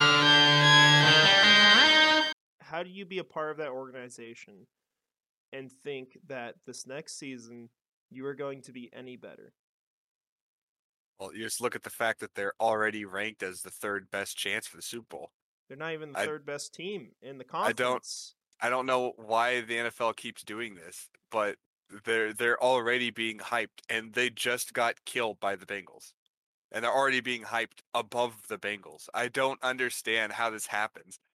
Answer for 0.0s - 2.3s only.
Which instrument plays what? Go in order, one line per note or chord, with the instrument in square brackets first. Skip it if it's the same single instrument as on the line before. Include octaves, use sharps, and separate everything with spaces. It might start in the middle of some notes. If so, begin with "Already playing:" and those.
Already playing: [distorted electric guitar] D3 [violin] F6
[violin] G6
G#6
[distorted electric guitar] D#3 [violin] G6
[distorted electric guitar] G3
G#3
D#4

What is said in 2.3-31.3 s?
How do you be a part of that organization and think that this next season you are going to be any better. Well, you just look at the fact that they're already ranked as the third best chance for the Super Bowl. They're not even the I- third best team in the conference. I don't- conference. I don't know why the NFL keeps doing this, but they're they're already being hyped, and they just got killed by the Bengals, and they're already being hyped above the Bengals. I don't understand how this happens.